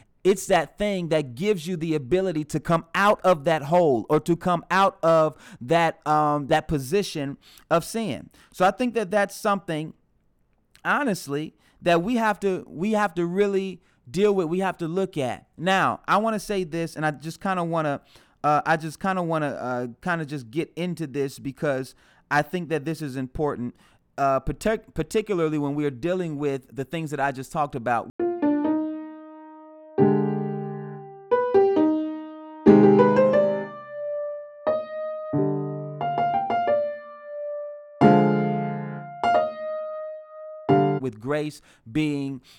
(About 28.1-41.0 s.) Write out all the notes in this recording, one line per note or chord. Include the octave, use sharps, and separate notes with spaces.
F4
D4
D#4
D3 G#3 G4
B4
G4
D#4
C3 D#3 G#3 G4
G4
B4
C5
D5
D#5
D3
G3
F5
F5
G5
F5
D5
D3 F3 G#3 F5
F5
D#5
D3 G3 F5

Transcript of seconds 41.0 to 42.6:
with grace being